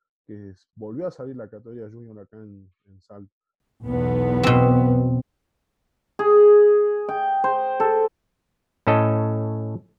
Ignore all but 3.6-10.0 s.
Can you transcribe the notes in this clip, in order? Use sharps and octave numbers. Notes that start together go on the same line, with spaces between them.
B1 E2 B3
B2 C4
G#4
G5
C5
A4
A2 C#4 A4 D#5